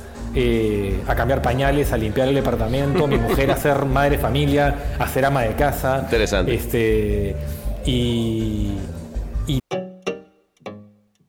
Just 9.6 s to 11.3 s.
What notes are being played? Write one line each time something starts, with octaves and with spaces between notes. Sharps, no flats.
E3 F#3 G3
G3 D#4 G4 A#4 G5
G#2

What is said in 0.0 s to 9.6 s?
eh, a cambiar pañales, a limpiar el departamento, mi mujer a ser madre familia, a ser ama de casa. Interesante. Este, y, y